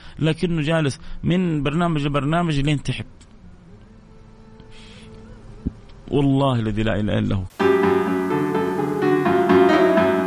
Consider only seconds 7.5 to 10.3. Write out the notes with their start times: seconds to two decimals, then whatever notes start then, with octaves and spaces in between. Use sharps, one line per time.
7.60 F#2 G4
7.83 F#2
8.07 F#2
8.30 D3 A4
8.54 F#2 A4
8.78 D3 G#4
9.02 D3 F#4
9.25 F#2 F4
9.49 F#2 F4
9.69 D#4
9.73 F#3 E4
9.97 F#2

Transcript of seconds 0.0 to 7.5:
لكنه جالس من برنامج لبرنامج لين تحب والله الذي لا إله إلا هو.